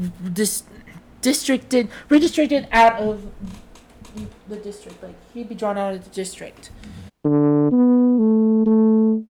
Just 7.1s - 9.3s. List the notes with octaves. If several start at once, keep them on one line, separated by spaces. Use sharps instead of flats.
D3
B3
A3
A3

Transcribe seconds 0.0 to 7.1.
dis, districted, redistricted out of the district. Like he'd be drawn out of the district